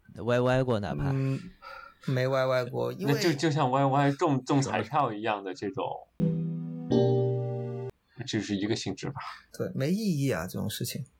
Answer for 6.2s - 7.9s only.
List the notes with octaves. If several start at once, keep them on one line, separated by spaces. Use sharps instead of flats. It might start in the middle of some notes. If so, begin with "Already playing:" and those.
Already playing: E3 G3 B3
B2 A#3 D4 G4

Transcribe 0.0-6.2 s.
歪歪过，哪怕没歪歪过，因为就就像歪歪中中彩票一样的这种，